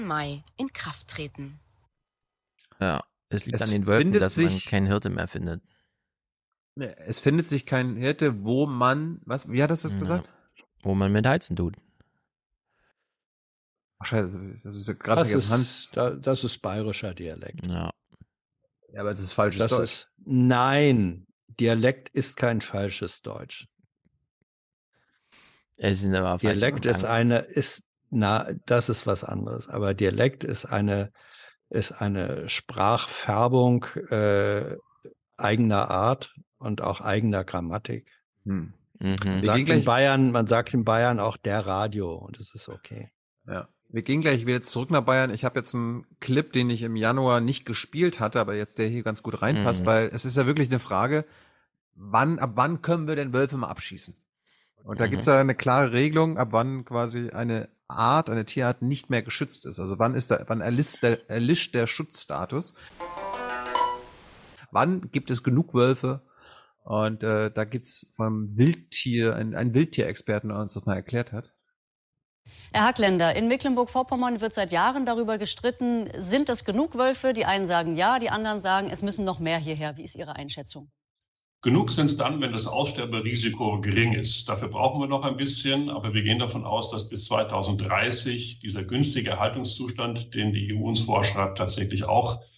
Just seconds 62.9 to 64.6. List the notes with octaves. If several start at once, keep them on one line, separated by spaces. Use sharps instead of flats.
F3
G3
B3
B2
B2
B5